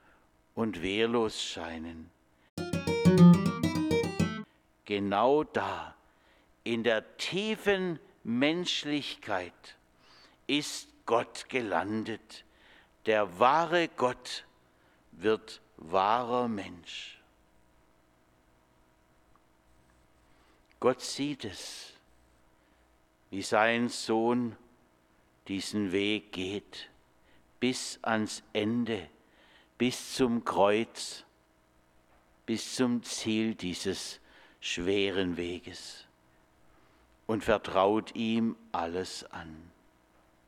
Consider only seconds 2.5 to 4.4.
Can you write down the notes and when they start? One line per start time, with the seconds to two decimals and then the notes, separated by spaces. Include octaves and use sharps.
2.58 F4
2.73 C#4
2.87 A#4
3.05 F#3
3.18 F3
3.33 G3
3.46 A#3
3.63 E4
3.75 D#4
3.91 A#4
4.03 G4
4.20 A3